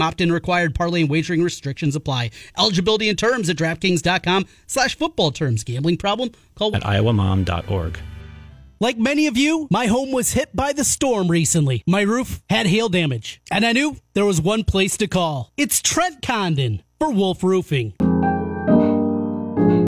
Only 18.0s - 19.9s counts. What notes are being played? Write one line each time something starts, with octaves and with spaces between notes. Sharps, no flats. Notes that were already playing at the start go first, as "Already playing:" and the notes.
Already playing: F2 D#3 G#3 C4
G5
G2 G3 A#3 D#5
A#1 G#2 F3 G#4